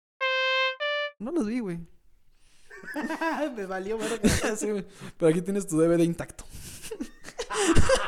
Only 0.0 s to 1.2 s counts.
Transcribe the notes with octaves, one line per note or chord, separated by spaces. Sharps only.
C5
D5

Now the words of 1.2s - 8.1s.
no las vi, güey. Me valió, bueno. Sí. Pero aquí tienes tu DVD intacto.